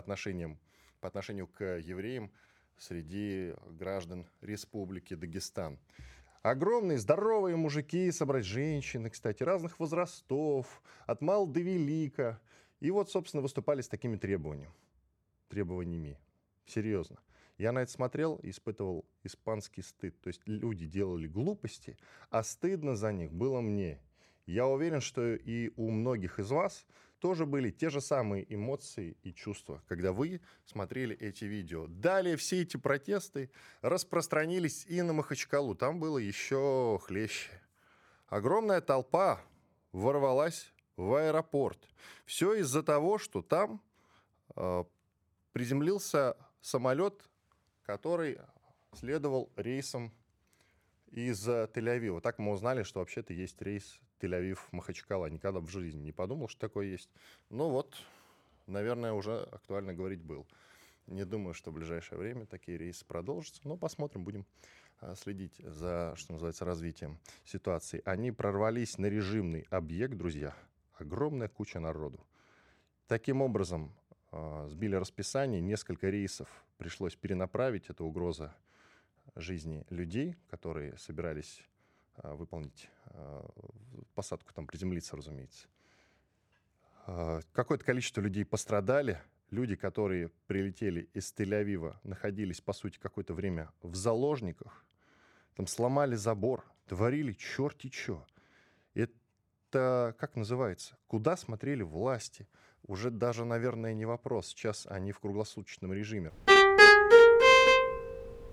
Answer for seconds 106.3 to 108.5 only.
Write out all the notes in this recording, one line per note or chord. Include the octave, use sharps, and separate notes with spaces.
G4
G#4
A#4
C5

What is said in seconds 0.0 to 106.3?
отношениям, по отношению к евреям среди граждан Республики Дагестан. Огромные здоровые мужики, собрать женщины, кстати, разных возрастов, от мал до велика. И вот, собственно, выступали с такими требованиями. Требованиями. Серьезно. Я на это смотрел и испытывал испанский стыд. То есть люди делали глупости, а стыдно за них было мне. Я уверен, что и у многих из вас тоже были те же самые эмоции и чувства, когда вы смотрели эти видео. Далее все эти протесты распространились и на Махачкалу. Там было еще хлеще. Огромная толпа ворвалась в аэропорт. Все из-за того, что там э, приземлился самолет, который следовал рейсом из Тель-Авива. Так мы узнали, что вообще-то есть рейс Тель-Авив-Махачкала. Никогда в жизни не подумал, что такое есть. Ну вот, наверное, уже актуально говорить был. Не думаю, что в ближайшее время такие рейсы продолжатся, но посмотрим, будем а, следить за, что называется, развитием ситуации. Они прорвались на режимный объект, друзья. Огромная куча народу. Таким образом, а, сбили расписание, несколько рейсов пришлось перенаправить. Это угроза жизни людей, которые собирались выполнить а, посадку, там приземлиться, разумеется. А, какое-то количество людей пострадали. Люди, которые прилетели из Тель-Авива, находились, по сути, какое-то время в заложниках. Там сломали забор, творили черти что. Это, как называется, куда смотрели власти? Уже даже, наверное, не вопрос. Сейчас они в круглосуточном режиме